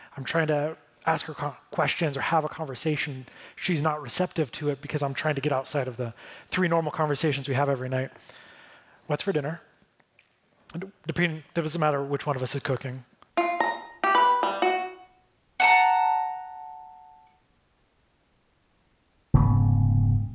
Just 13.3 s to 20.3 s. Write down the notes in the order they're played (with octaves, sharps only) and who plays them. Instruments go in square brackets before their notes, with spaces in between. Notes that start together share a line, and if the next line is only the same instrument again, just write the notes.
[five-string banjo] F4
A#5
G4
B4
G3
F#4
[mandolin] F#5 A5 A#5
[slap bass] F1 G#2 C#3 B3